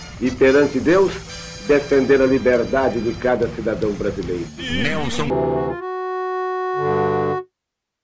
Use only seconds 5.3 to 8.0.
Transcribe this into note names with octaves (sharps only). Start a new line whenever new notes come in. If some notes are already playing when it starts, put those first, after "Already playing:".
Already playing: D2 C3 E3
F#4
F4
F#4
G2 D3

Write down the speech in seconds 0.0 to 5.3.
e perante Deus defender a liberdade de cada cidadão brasileiro. Nelson